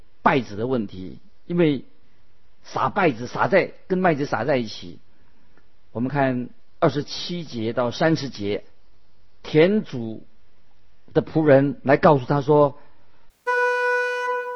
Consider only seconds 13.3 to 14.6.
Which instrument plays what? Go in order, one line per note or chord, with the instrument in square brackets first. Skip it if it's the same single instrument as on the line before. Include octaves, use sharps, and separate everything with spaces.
[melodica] B4